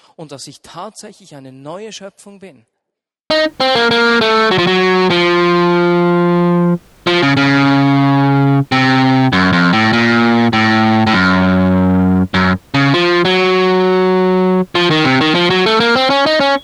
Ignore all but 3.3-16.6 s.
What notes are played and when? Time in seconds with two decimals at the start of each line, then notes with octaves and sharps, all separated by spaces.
3.31 D#4
3.60 C4
3.75 A#3
3.91 A#3
4.21 A3
4.51 F#3
4.58 F3
4.67 F#3
5.10 F3
7.07 F3
7.22 C#3
7.37 C#3
8.72 C3
9.33 F#2
9.53 F2
9.73 A2
9.93 A#2
10.53 A2
11.07 A2
11.14 F#2
12.34 F#2
12.74 C#3
12.94 F3
13.25 F#3
14.75 F3
14.91 D#3
15.05 C3
15.21 D#3
15.35 F3
15.50 F#3
15.66 A3
15.80 A#3
15.96 C4
16.10 C#4
16.26 D#4
16.40 C#4